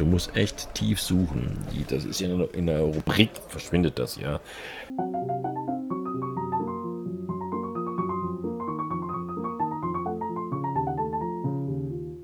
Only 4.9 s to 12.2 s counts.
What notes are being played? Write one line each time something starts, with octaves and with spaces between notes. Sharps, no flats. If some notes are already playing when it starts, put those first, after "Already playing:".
Already playing: C4
F#3 F#5
F5
C3
F5
D#4 F#5
A5
C4 F5
F#3 C#6
D#6
C3
C#6
F#2 A#5
A5
A#3
C6
F3
F#2
F#2 C6
A#5
A#3 C6
C#6
F3 D#6
C#6
F#2 C#6
C6
F2
A#3
C6
D#3 C#6
C#6
F2 C#6
C6
D#6
F2 C#6
D#6
A#3
C#6
D#3 A5
A#5
F2 C6
C#6
A3 F#5
A#5
F3
C6
C#3 C#6
A#5
D#2 A5
F#5
A3 A5
A5
F3 A#5
C#3
D#2
F4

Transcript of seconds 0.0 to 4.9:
Du musst echt tief suchen. Das ist ja in der Rubrik, verschwindet das ja.